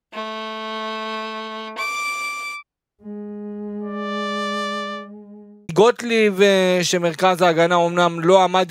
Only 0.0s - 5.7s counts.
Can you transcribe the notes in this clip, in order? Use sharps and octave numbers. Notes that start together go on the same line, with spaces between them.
A3
D6
G#3
D5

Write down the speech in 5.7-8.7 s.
גוטליב, אה, שמרכז ההגנה אמנם לא עמד